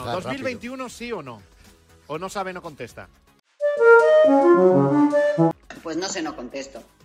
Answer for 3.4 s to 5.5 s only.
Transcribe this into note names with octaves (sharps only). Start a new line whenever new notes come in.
D5
A#4
D#5
C#4
F4
F#3
C#3
D4
D5
E3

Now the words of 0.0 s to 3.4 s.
trabajar rápido. 2021 sí o no. O no sabe, no contesta.